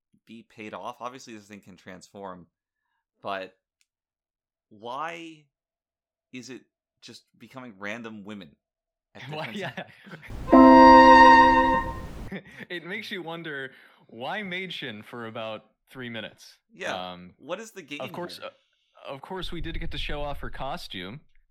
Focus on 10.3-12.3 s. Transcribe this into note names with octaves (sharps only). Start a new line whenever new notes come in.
C4 E4 C5 A#5